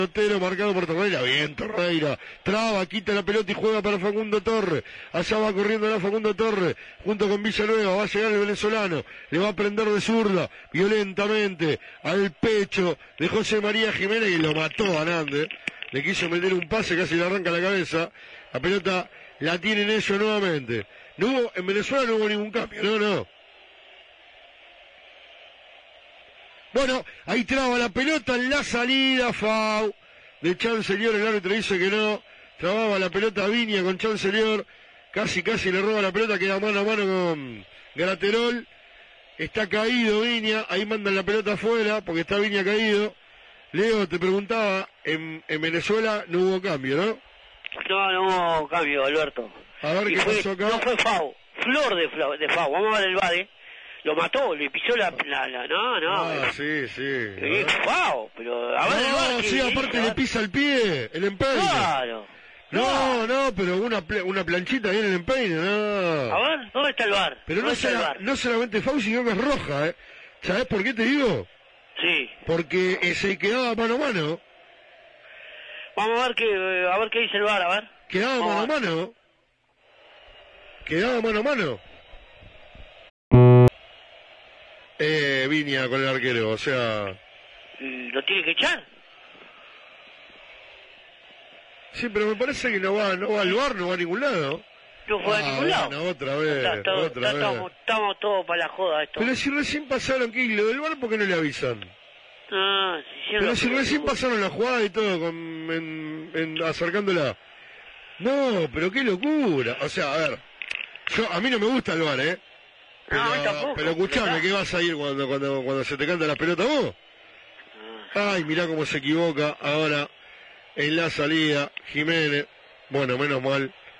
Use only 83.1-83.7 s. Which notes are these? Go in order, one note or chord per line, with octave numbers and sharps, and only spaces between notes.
B2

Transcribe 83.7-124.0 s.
Eh, Viña con el arquero, o sea... Mm, ¿Lo tiene que echar? Sí, pero me parece que no va, no va al bar, no va a ningún lado. No fue a Ah, ningún lado. bueno, otra vez, Está- está- otra está- vez. Estamos, estamos todos para la joda esto. Pero si recién pasaron, ¿qué? ¿Y ¿Lo del bar por qué no le avisan? Ah, Pero si recién pasaron la jugada y todo, con, en, en- acercándola. No, pero qué locura. O sea, a ver, yo, a mí no me gusta el bar, ¿eh? Pero, No, tampoco, pero escuchame. ¿qué vas a ir cuando, cuando, cuando se te canta la pelota vos? Ay, mirá cómo se equivoca ahora en la salida Jiménez. Bueno, menos mal